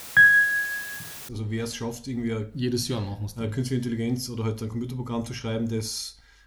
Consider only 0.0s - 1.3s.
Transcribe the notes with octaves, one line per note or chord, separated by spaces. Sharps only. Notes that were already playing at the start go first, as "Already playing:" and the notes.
G#6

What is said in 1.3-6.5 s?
Also wer es schafft, irgendwie Jedes Jahr machen sie äh, künstliche Intelligenz oder halt ein Computerprogramm zu schreiben, das